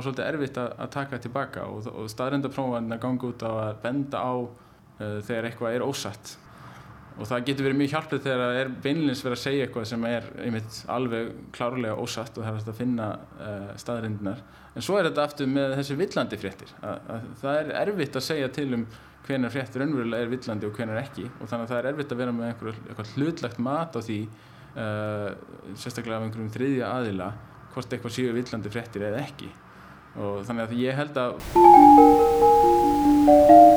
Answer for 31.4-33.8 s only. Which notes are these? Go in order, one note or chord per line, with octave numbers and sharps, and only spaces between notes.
F4 A5
G#5
D4 G5
G#5
A#4 G5
A#4
A#4 G#5
F4
D4
D4
D5 F#5
D#4 F5